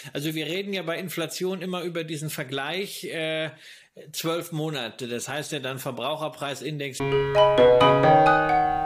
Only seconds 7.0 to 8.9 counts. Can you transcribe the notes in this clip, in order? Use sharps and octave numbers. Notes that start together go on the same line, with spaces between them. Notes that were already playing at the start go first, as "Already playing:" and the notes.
Already playing: C#3
G#4
D#5 G#5 B5
B2 B4
C#3 D#5 G#5 B5 D#6
D#3 C#5
G#5 D#6 F#6
F#5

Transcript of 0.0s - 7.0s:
also wir reden ja bei Inflation immer über diesen Vergleich. Äh, zwölf Monate. Das heißt ja dann Verbraucherpreisindex